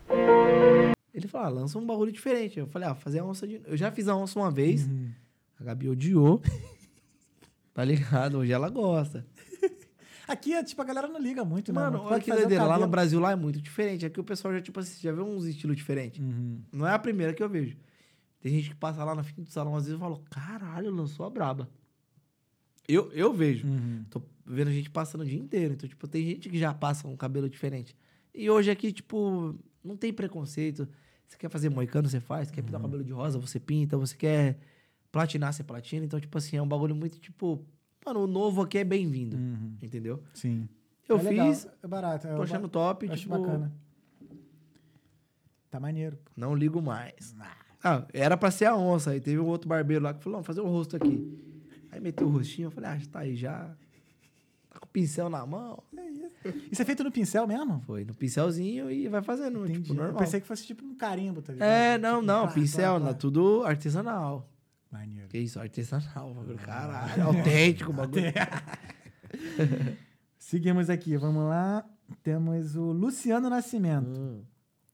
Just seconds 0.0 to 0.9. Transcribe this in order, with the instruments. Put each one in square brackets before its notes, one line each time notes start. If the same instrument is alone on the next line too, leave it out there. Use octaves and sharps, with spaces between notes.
[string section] D3 F3 A#3 [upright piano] C5
[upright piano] A#4
B4
B4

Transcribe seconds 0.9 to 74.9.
Ele falou, ah, lança um bagulho diferente. Eu falei, ah, fazer a onça de... Eu já fiz a onça uma vez. Uhum. A Gabi odiou. tá ligado? Hoje ela gosta. Aqui, tipo, a galera não liga muito, né? Mano, Tu olha pode que fazer o doideira. Lá no. Brasil, lá é muito diferente. Aqui o pessoal já, tipo assim, já vê uns estilos diferentes. Uhum. Não é a primeira que eu vejo. Tem gente que passa lá na fim do salão, às vezes, e fala, caralho, lançou a braba. Eu, eu vejo. Uhum. Tô vendo gente passando o dia inteiro. Então, tipo, tem gente que já passa um cabelo diferente. E hoje aqui, tipo, não tem preconceito. Você quer fazer moicano, você faz. Quer Uhum. pintar o cabelo de rosa, você pinta. Você quer platinar, você platina. Então, tipo assim, é um bagulho muito, tipo... Mano, o novo aqui é bem-vindo. Uhum. Entendeu? Sim. Eu É legal, fiz, É barato. É tô achando ba- top. Acho tipo, bacana. Tá maneiro. Não ligo mais. Ah, era pra ser a onça. Aí teve um outro barbeiro lá que falou, não, fazer o rosto aqui. Aí meteu o rostinho, eu falei, ah, tá aí já. Tá com o pincel na mão. É isso. Isso é feito no pincel mesmo? Foi no pincelzinho e vai fazendo, Entendi. tipo, normal. Eu pensei que fosse tipo um carimbo, tá ligado? É, não, Tipo, não, pá, pincel, pá, não, pá. tudo artesanal. Maneiro. Que isso, artesanal, bagulho, caralho, autêntico, bagulho. Seguimos aqui, vamos lá. Temos o Luciano Nascimento. Hum.